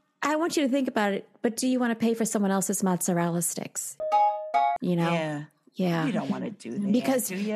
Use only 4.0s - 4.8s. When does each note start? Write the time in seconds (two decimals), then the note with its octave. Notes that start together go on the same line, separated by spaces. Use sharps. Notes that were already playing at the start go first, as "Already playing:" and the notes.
Already playing: D#5
4.12 C#5 G#5 D#6
4.54 C#5 F5 G#5 D#6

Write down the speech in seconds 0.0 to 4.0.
I want you to think about it, but do you want to pay for someone else's mozzarella sticks?